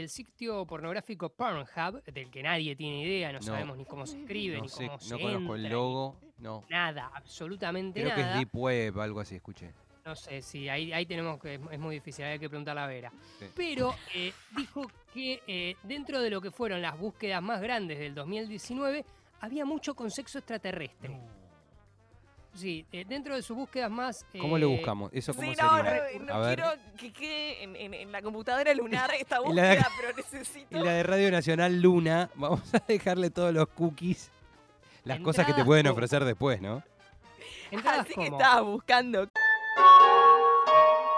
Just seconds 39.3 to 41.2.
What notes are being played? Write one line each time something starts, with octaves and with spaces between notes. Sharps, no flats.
A5
F#4 G4 C#5 F5
A#4 G5 G#5
D#5 A#5 C#6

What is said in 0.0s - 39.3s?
el sitio pornográfico Pornhub, del que nadie tiene idea, no, No. sabemos ni cómo se escribe, No ni sé, cómo se no conozco el logo, no. Nada, absolutamente Creo que nada. es Deep Web, algo así, escuché. No sé, sí, ahí, ahí tenemos que. Es muy difícil, hay que preguntar a Vera. Sí. Pero eh, dijo que eh, dentro de lo que fueron las búsquedas más grandes del 2019, había mucho con sexo extraterrestre. Sí, eh, dentro de sus búsquedas más... ¿Cómo lo buscamos? ¿Eso cómo Sí, no, sería? no, no A ver. quiero que quede en, en- en la computadora lunar esta Y la de- búsqueda, pero necesito. Y la de Radio Nacional Luna, vamos a dejarle todos los cookies, las cosas que te pueden ofrecer después, ¿no? Entradas Así que estabas buscando.